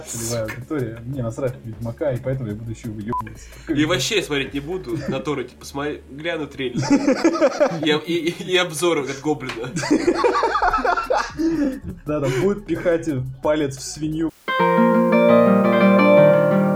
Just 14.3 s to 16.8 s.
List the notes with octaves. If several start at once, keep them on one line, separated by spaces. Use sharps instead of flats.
C5
F3 A#4
A#3
A#3
A#3 D5
A#2 D#5
G3
A#2 D5
C5
G3 D5
D4 D5
D#3
D#3
G3